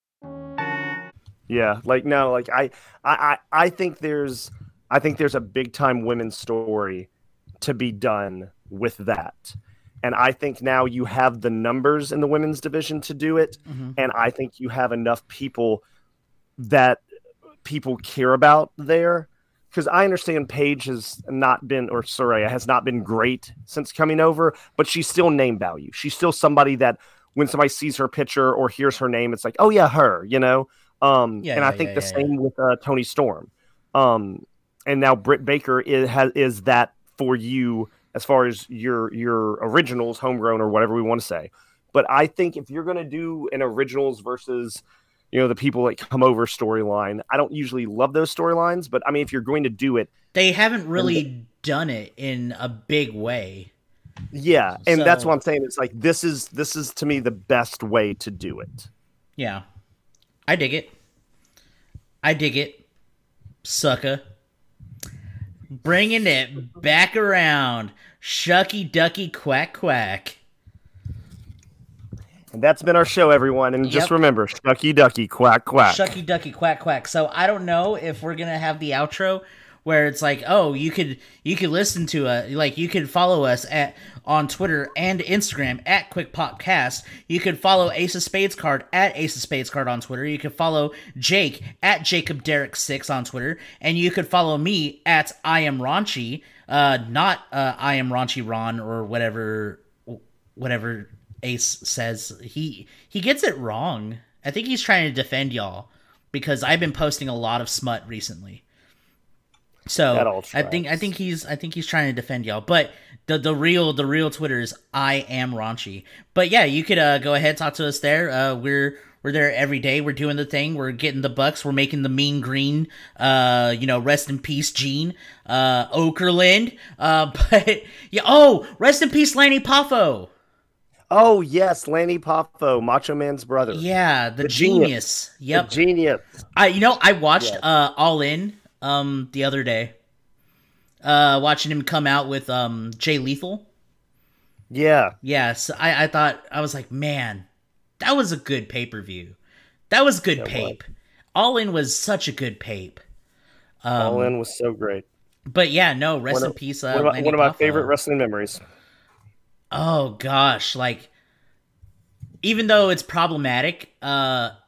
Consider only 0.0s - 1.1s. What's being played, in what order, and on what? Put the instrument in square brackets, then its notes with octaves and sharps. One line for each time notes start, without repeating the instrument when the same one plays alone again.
[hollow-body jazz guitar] D#2 [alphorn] C#4
[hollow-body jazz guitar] D3 F3 A#4 [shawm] F#4 [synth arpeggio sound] A5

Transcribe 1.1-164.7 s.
Yeah, like no, like I, I, I I think there's, I think there's a big time women's story to be done with that, and I think now you have the numbers in the women's division to do it, Mhm. and I think you have enough people that people care about there. Because I understand Paige has not been, or Saraya has not been great since coming over, but she's still name value. She's still somebody that when somebody sees her picture or hears her name, it's like, oh yeah, her, you know. Um, Yeah, and I think yeah, the yeah, same with uh, Toni Storm. Um, and now Britt Baker is, has, is that for you as far as your your originals, homegrown or whatever we want to say. But I think if you're going to do an originals versus you know the people that come over storyline, I don't usually love those storylines, but I mean if you're going to do it, They haven't really done it in a big way. yeah, and that's what I'm saying. It's like this is this is to me the best way to do it. Yeah, I dig it. I dig it, sucker. Bringing it back around, shucky ducky quack quack. And that's been our show, everyone. And just remember, shucky ducky, quack quack. Shucky ducky quack quack. So I don't know if we're gonna have the outro where it's like, oh, you could you could listen to us, like you could follow us at on Twitter and Instagram at Quick Popcast. You could follow Ace of Spades Card at Ace of Spades Card on Twitter. You could follow Jake at Jacob Derek Six on Twitter, and you could follow me at I am Raunchy, uh, not uh, I am Raunchy Ron or whatever whatever Ace says. He he gets it wrong. I think he's trying to defend y'all because I've been posting a lot of smut recently. So I think I think he's I think he's trying to defend y'all. But the the real the real Twitter is I am raunchy. But yeah, you could uh, go ahead talk to us there. Uh, we're we're there every day. We're doing the thing. We're getting the bucks. We're making the mean green. Uh, you know, rest in peace, Gene. Uh, Okerlund. Uh, but yeah. Oh, rest in peace, Lanny Poffo. Oh yes, Lanny Poffo, Macho Man's brother. Yeah, the, The genius. genius. The Yep. genius. I you know I watched uh All In um the other day. Uh watching him come out with um Jay Lethal. Yeah. Yes, I I thought I was like, man, that was a good pay-per-view. That was good pape. All In was such a good pape. Um, All in was so great. But yeah, no, rest One in of- peace uh, one of, my- one of my favorite wrestling memories. Oh gosh, like even though it's problematic, uh